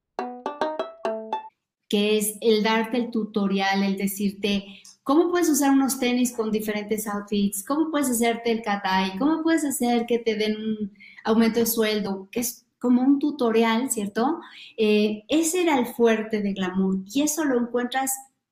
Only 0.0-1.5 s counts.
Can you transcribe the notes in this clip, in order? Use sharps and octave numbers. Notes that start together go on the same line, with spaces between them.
B3
D4
D#4
E5
A3
A5